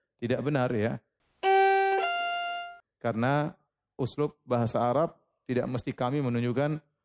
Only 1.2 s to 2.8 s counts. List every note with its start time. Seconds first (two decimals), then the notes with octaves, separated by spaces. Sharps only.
1.43 G4
2.00 F5